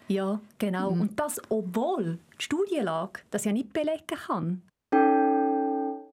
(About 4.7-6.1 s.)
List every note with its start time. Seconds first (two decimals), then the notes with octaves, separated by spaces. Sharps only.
4.92 C#4 D#4 A4 G5